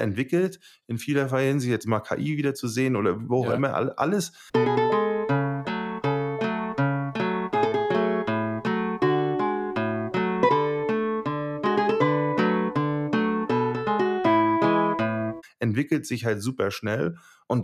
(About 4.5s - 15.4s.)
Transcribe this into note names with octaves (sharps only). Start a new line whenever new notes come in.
B2 A4
G#4
A4
G#3
C#3
F#3 A3
C#3 A4
F#3 A3
C#3
F#3 A3
A2 G#4
A4
G#4
F#3 A3
A2
F#3 A3
D3 F#4
G#3
A2
F#3 A3
B4
D3 A4
A3
D3
G#3 F#4
G#4
A4
D3 B4
F#3 A3
D3
F#3 A3
B2 A4
A4
G#3
F#4
A2 E4
E3 G#3
A2